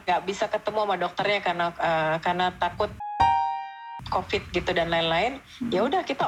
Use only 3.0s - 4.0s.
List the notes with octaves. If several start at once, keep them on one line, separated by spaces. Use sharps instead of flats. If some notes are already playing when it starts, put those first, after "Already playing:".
Already playing: G#5
G5 A#5